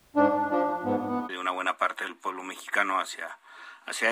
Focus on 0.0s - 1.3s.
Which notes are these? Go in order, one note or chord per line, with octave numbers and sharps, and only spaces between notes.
G#2 D4
F3 D4
G#2 B3
B3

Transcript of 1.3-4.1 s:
de una buena parte del pueblo mexicano hacia hacia